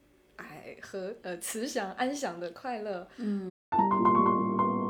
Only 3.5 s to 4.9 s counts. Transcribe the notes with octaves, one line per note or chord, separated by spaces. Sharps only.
A5
G3 A#5
C6
A#2
C6
G3 C#6
C6
G3
B3 C6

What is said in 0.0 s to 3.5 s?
蔼和呃慈祥安详的快乐。嗯。